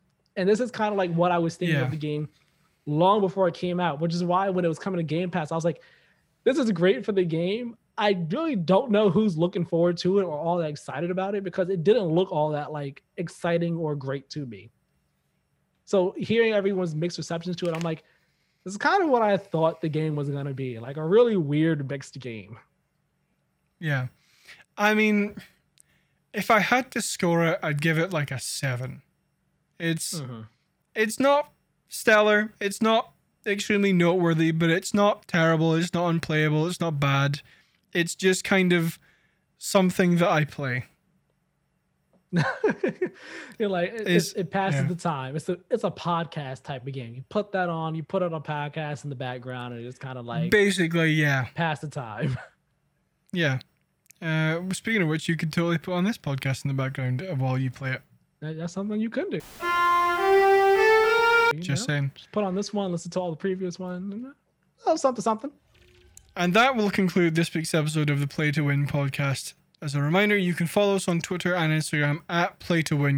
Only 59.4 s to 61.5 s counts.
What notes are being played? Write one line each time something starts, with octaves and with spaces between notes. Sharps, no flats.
F4
G4
A4
A#4